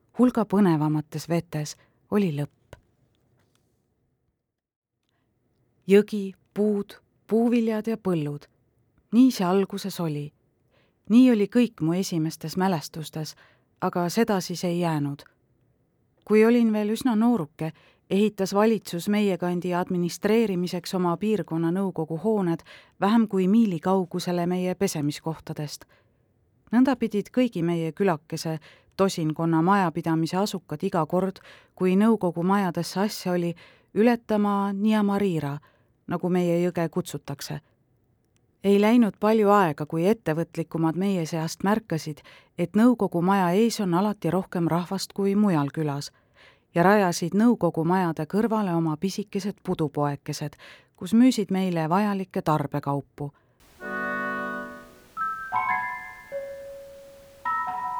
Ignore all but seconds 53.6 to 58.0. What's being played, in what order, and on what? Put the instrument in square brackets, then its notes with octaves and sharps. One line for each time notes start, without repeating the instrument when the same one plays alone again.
[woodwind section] D3 E3 G3 B3 F#4
[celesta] E6 G6
F#5 A5 B5 C6 C#7
G#6 A6 C7
C#5
A#5 B5 E6 A#6
F#5 A#5 B5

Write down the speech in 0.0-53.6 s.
hulga põnevamates vetes oli lõpp. jõgi, puud, puuviljad ja põllud. nii see alguses oli. nii oli kõik mu esimestes mälestustes, aga sedasi see ei jäänud. kui olin veel üsna nooruke, ehitas valitsus meie kandi administreerimiseks oma piirkonna nõukogu hooned vähem kui miili kaugusele meie pesemiskohtadest nõnda pidid kõigi meie külakese tosinkonna majapidamise asukad iga kord, kui nõukogu majadesse asja oli, ületama Niamariira, nagu meie jõge kutsutakse. Ei läinud palju aega, kui ettevõtlikumad meie seast märkasid, et nõukogu maja ees on alati rohkem rahvast kui mujal külas ja rajasid nõukogu majade kõrvale oma pisikesed pudupoekesed, kus müüsid meile vajalikke tarbekaupu